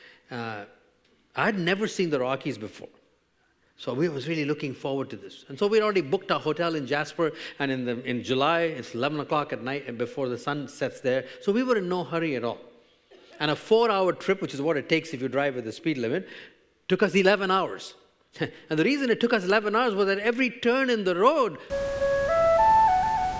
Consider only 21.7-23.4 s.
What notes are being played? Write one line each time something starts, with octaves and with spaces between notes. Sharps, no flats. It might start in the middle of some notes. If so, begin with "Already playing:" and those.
C#5
C#5
E5
A5
F#5
A5
F#5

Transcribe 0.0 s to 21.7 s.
Uh, I had never seen the Rockies before. So we was really looking forward to this. And so we'd already booked our hotel in Jasper, and in, the, in July, it's 11 o'clock at night before the sun sets there. So we were in no hurry at all. And a four hour trip, which is what it takes if you drive at the speed limit, took us 11 hours. and the reason it took us 11 hours was that every turn in the road,